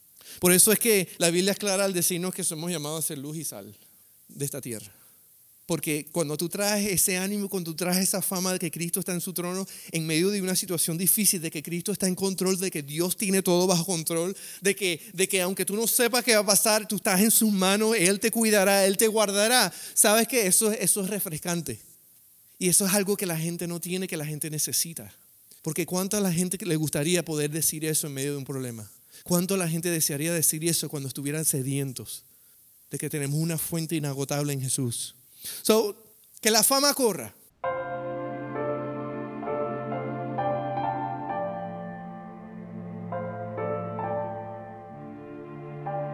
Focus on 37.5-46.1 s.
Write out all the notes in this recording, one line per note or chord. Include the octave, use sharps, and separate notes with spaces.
C3 A3 D4 F4 C5 F5
A4 D5
F5
A4 D5
C5 F5
D5 G5
G5
F5 A5
A2 F3 A3 D5 G5
C5 F5
A4 D5
A5
D5 G5
D3 A3 F4
D5 G5